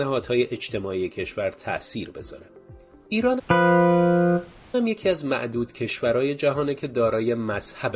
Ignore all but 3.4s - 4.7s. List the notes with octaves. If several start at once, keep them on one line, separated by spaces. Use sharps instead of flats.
F3 B4